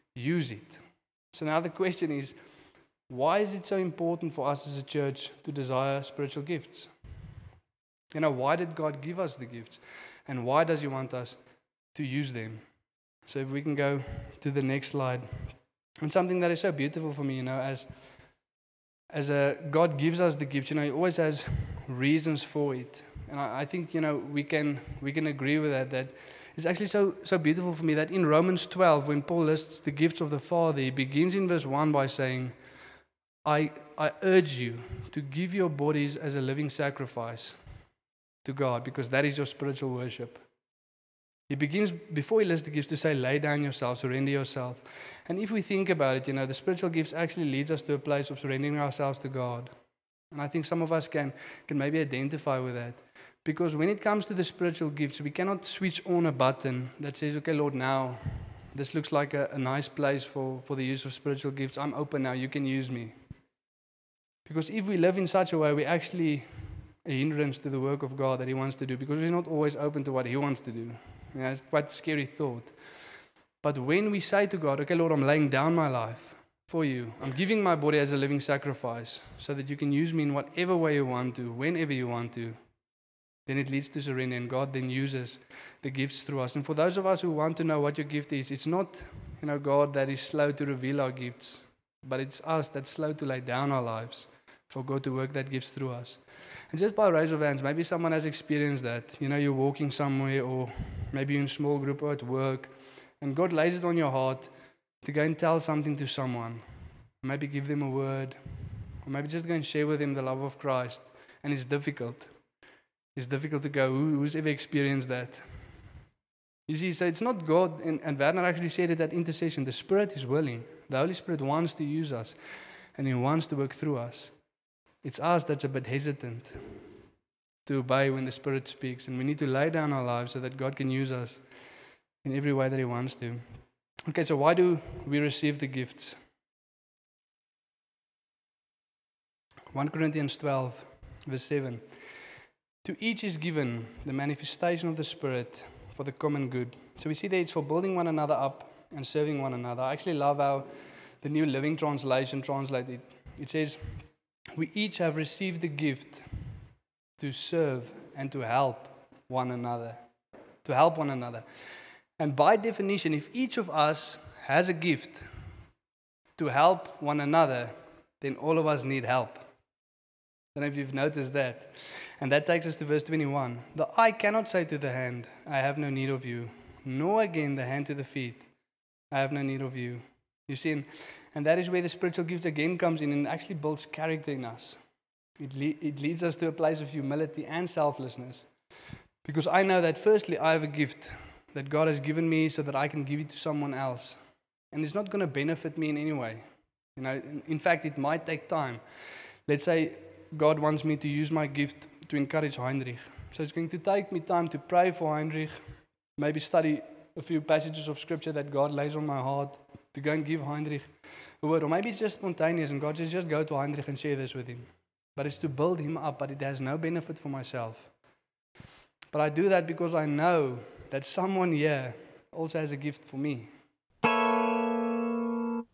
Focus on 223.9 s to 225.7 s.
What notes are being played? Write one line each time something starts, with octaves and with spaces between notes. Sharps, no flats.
A#3 A4 B4 C#5 E5